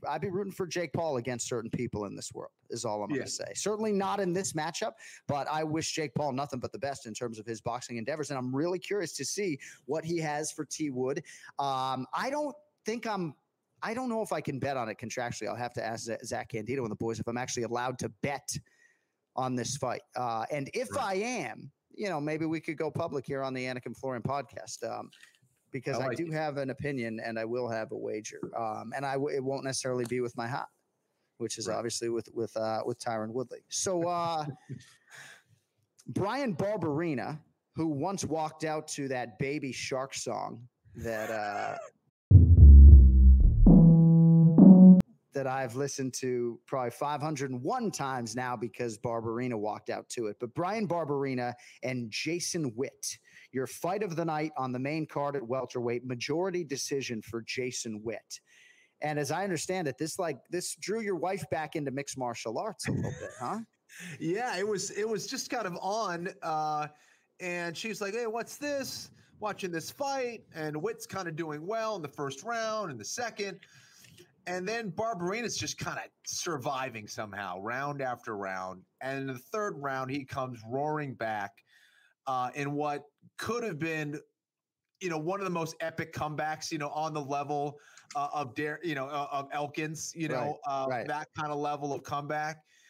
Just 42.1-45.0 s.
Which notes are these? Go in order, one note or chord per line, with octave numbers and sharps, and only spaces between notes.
E2
C#2
C2
D1
E3
F#3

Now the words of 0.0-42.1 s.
I'd be rooting for Jake Paul against certain people in this world. Is all I'm Yeah. going to say. Certainly not in this matchup, but I wish Jake Paul nothing but the best in terms of his boxing endeavors, and I'm really curious to see what he has for T Wood. Um, I don't think I'm. I don't know if I can bet on it contractually. I'll have to ask Zach Candido and the boys if I'm actually allowed to bet on this fight. Uh, and if I am, you know, maybe we could go public here on the Anik and Florian podcast. Um, because I I, do it. have an opinion and I will have a wager. Um, and I w- it won't necessarily be with my hat, which is Right. obviously with with uh, with Tyron Woodley. So uh, Bryan Barberena, who once walked out to that Baby Shark song that uh,